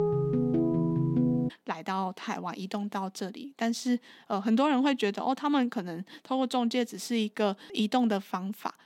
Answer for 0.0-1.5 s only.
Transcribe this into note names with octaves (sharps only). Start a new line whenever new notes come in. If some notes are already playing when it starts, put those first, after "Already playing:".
Already playing: E3 G#4
C#3
B3
E4
E3
C#3
B3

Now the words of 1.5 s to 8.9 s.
来到台湾，移动到这里。但是，呃，很多人会觉得，哦，他们可能透过中介只是一个移动的方法。